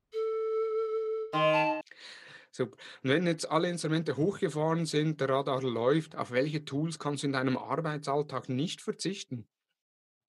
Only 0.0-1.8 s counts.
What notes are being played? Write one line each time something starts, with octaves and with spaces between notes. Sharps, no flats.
A4
D#3 C6
A5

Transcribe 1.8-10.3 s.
Super. Und wenn jetzt alle Instrumente hochgefahren sind, der Radar läuft, auf welche Tools kannst du in deinem Arbeitsalltag nicht verzichten?